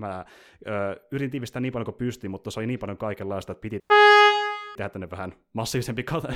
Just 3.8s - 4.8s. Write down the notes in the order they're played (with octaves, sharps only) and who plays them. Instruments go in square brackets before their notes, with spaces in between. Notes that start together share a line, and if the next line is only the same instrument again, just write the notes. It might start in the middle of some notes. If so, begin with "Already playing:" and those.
[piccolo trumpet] G#4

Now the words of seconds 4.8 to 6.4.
tehdä tänne vähän massiivisempi